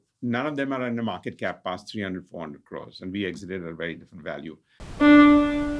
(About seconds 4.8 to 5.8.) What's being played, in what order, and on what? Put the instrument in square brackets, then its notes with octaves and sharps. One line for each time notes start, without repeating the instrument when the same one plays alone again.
[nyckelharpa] D4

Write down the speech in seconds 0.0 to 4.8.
None of them are in a market cap past 300, 400 crores, and we exited at a very different value.